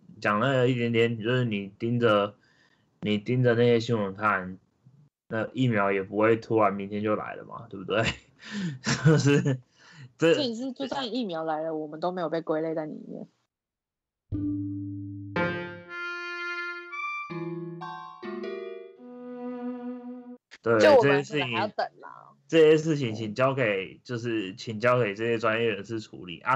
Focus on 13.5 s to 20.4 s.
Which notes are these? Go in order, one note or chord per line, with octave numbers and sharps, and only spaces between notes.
G#2 D4
F3
F4
D6
E3 G3 E4 F4
F#5 A5 C6 C#6 G6
G#3 A#3 F4 F#4
F#4 G4 A#4 E5
B3